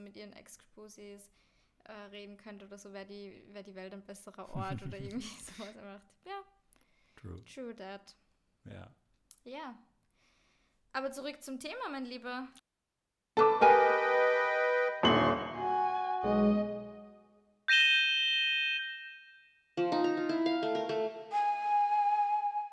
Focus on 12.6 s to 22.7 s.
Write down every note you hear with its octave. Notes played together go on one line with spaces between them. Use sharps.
A4 B4 A5 D6
G4 A#4 B4 D#5 G5 G#5
D#1 D3 C6 C#6 F#7
F#4 G#5
B1 G#3 D#5
G6 A#6 D#7 E7 G7
F3
D#4
A#5
F4
E4
F5
A3
A#4
A3
G#5